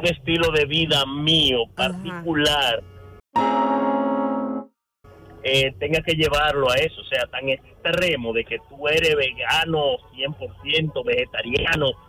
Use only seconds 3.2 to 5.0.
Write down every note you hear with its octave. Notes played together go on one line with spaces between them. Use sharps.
A2 C4 C#4 G#4 A#5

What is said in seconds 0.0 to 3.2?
un estilo de vida mío particular